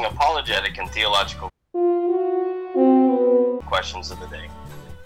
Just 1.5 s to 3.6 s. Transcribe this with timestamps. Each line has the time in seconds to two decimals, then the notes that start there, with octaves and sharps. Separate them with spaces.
1.75 F4
2.09 F#4
2.76 C4
3.09 B3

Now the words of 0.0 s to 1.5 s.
apologetic and theological